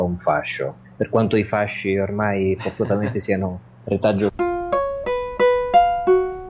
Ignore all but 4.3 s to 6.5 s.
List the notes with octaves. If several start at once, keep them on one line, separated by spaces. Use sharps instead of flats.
F4
C#5
B4
B4
F5
F#4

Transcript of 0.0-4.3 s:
un fascio, per quanto i fasci ormai fortunatamente siano retaggio